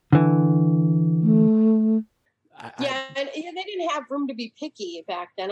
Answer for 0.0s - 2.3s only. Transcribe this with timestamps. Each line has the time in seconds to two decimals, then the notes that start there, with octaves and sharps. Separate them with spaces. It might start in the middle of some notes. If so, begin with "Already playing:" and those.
0.13 D3 E3
1.23 A3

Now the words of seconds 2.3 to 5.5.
I, yeah, I, and they didn't have room to be picky back then.